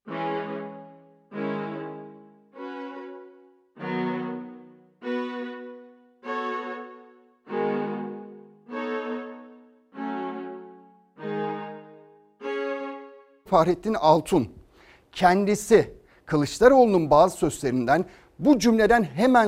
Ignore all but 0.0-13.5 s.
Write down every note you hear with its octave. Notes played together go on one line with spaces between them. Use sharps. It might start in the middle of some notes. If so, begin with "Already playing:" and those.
E3 G#3 C#4 G#4
D#3 G#3 C#4 E4
C#4 F#4 B4
D#3 F#3 B3
B3 F#4 B4
B3 F#4 A4 C#5
D#3 G#3 B3 F#4
B3 D#4 A4 C#5
F#3 A3 C#4
D#3 G#3 D#4 G#4
C#4 G#4 C#5